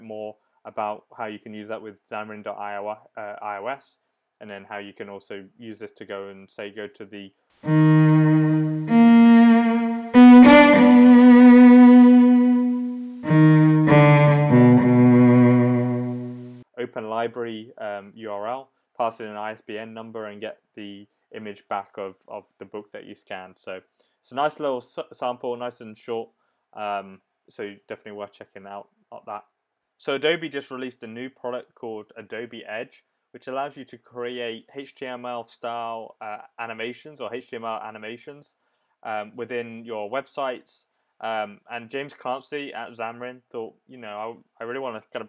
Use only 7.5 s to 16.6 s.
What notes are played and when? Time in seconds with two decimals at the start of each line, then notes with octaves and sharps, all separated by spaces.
7.66 D#3
8.90 A#3
10.14 B3
10.45 D4
10.77 B3
13.25 D#3
13.88 D3
14.50 B2
14.80 B2